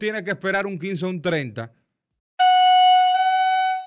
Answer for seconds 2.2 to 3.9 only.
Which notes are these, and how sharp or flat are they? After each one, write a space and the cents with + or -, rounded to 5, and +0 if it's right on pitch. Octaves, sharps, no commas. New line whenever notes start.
F#5 -10
F#5 +25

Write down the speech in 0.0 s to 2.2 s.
tiene que esperar un 15 o un 30